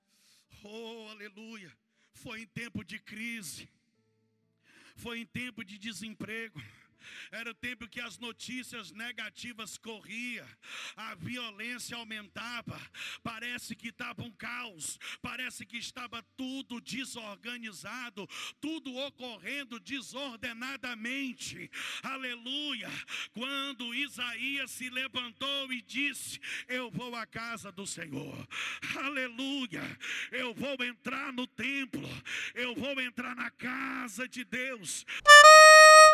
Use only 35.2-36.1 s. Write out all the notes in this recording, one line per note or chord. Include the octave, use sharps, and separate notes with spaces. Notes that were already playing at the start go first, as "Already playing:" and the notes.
D5
D#5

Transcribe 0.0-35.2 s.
Oh, aleluia. Foi em tempo de crise. Foi em tempo de desemprego era o tempo que as notícias negativas corriam, a violência aumentava, parece que estava um caos, parece que estava tudo desorganizado, tudo ocorrendo desordenadamente. Aleluia! Quando Isaías se levantou e disse: Eu vou à casa do Senhor. Aleluia! Eu vou entrar no templo, eu vou entrar na casa de Deus.